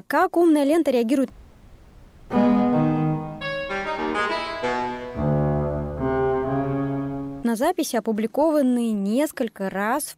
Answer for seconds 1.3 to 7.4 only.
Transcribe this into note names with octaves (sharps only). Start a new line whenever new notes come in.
G#3 B3
D#3
C#5
G3
D#4
D#2
G#3
E4
B2
D2
C3
C#3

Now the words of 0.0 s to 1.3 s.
как умная лента реагирует